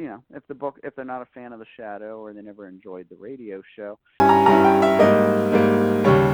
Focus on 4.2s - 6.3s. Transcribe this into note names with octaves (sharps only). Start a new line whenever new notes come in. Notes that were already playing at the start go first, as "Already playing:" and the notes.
Already playing: G2 G3 C#4 E4 G#5
A#5
G2 G3 C#4 E4 A#5
G5
E5
G#2 G3 A#3 D#5
G#2 G3 A#3
D#2 C#3 G3 C#5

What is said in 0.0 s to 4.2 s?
you know, if the book, if they're not a fan of the Shadow or they never enjoyed the radio show,